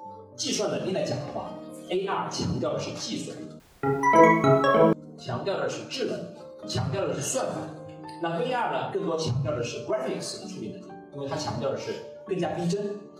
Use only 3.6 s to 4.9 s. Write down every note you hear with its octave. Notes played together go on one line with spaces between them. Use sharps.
C#3
B5
E3 A3 B5
C#6
C#3 E5
C#5
E3 A3